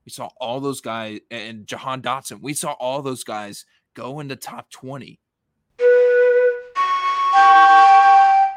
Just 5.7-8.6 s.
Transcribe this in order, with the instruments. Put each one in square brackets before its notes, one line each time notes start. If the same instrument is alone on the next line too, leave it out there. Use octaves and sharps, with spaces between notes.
[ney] B4
C#6
[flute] G5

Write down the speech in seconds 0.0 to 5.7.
We saw all those guys and Jahan Dotson. We saw all those guys go in the top 20.